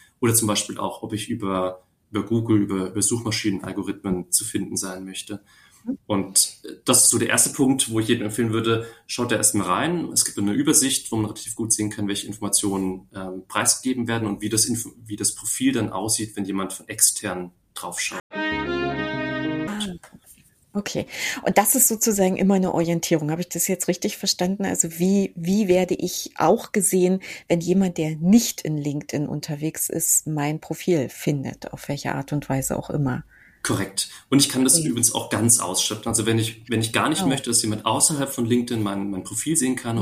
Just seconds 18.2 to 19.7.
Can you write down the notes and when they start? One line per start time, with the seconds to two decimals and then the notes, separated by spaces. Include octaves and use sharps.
18.35 G#3 D#4
18.51 C#2
18.66 C4 F4
18.82 C#3
18.97 G#3 D#4
19.13 C3
19.29 C3
19.45 D#3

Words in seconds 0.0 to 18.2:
Oder zum Beispiel auch, ob ich über, über Google, über, über Suchmaschinenalgorithmen zu finden sein möchte. Und äh, das ist so der erste Punkt, wo ich jedem empfehlen würde, schaut da erstmal rein. Es gibt eine Übersicht, wo man relativ gut sehen kann, welche Informationen ähm, preisgegeben werden und wie das, wie das Profil dann aussieht, wenn jemand von extern drauf schaut.